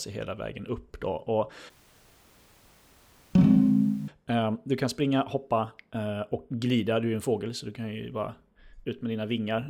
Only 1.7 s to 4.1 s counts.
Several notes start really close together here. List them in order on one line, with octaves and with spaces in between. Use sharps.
F#3 C4 D3 G#3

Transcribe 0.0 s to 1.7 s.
sig hela vägen upp då. Och,